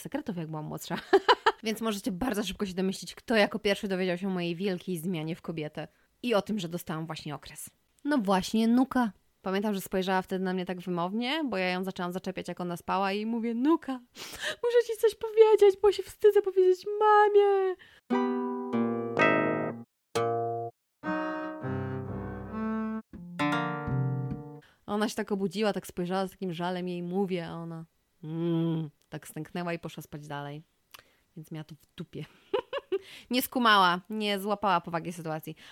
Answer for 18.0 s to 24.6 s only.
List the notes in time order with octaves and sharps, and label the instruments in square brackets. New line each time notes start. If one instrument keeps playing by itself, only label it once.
[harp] B3 G4 B5
A#2
[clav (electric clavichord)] G#1 D#4 E5
[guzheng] A#2
[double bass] F#3 D#4
G2 C3
B1 G2
A3
[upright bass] F3
[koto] D3
A#3
[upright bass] C3 F3
D4